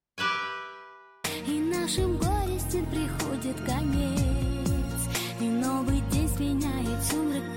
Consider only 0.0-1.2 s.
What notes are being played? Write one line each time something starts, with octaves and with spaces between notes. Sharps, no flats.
G4 B4 E5 G#5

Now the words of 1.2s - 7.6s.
И нашим горестям приходит конец. И новый день сменяет сумрак